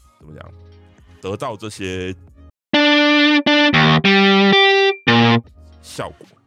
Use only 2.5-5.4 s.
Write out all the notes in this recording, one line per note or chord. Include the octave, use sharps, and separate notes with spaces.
D4
D4
D#2
G3
G4
A#2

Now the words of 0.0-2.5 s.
怎么讲得到这些